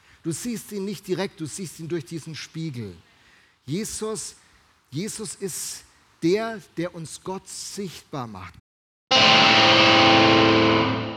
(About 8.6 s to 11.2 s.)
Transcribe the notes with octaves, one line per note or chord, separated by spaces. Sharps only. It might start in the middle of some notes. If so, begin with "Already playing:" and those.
A2 C4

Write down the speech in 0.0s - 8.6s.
Du siehst ihn nicht direkt, du siehst ihn durch diesen Spiegel. Jesus, Jesus ist der, der uns Gott sichtbar macht.